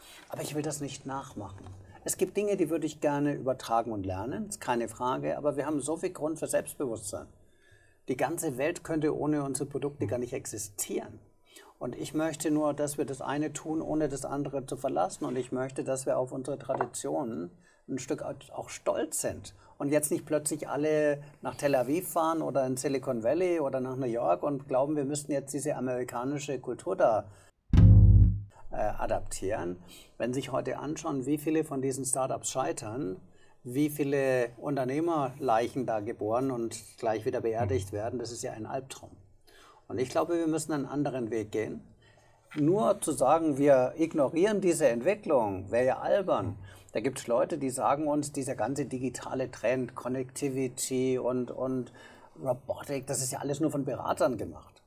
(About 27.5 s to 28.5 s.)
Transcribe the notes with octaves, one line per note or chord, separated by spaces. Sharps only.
G#1 F2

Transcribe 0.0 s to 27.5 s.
Aber ich will das nicht nachmachen. Es gibt Dinge, die würde ich gerne übertragen und lernen, ist keine Frage, aber wir haben so viel Grund für Selbstbewusstsein. Die ganze Welt könnte ohne unsere Produkte gar nicht existieren. Und ich möchte nur, dass wir das eine tun, ohne das andere zu verlassen. Und ich möchte, dass wir auf unsere Traditionen ein Stück auch stolz sind. Und jetzt nicht plötzlich alle nach Tel Aviv fahren oder in Silicon Valley oder nach New York und glauben, wir müssten jetzt diese amerikanische Kultur da